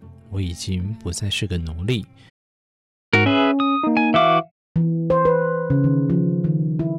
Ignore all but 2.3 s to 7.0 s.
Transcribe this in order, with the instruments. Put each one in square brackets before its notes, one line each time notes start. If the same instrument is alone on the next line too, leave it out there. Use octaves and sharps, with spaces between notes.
[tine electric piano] G#2 [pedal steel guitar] F#4 A#4
[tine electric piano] C#4 [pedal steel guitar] G#4 B4 E5
[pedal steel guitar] D#6
[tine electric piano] A#3 D#4
[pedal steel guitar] G#5
[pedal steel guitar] E3 F#4 D6 [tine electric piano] E5 F5
[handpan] E3
C5
B4
C#3
D#3
F3
D#3
E4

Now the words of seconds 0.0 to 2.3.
我已经不再是个奴隶，